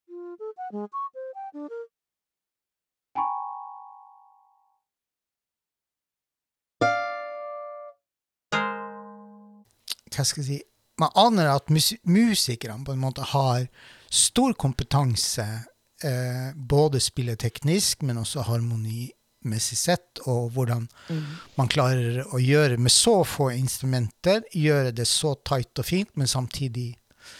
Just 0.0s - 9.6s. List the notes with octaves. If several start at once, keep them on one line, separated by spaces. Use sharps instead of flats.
F4
A4
F#5
G#3
C#6
C5
G5
D4
A#4
G5 G#5 A#5 B5 C#6
D5 F5
G#3 A#4 C5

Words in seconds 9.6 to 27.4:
Hva skal jeg si Man aner at mus musikerne på en måte har stor kompetanse, eh, både spilleteknisk, men også harmoni messig sett, og hvordan mm. man klarer å gjøre med så få instrumenter, gjøre det så tight og fint, men samtidig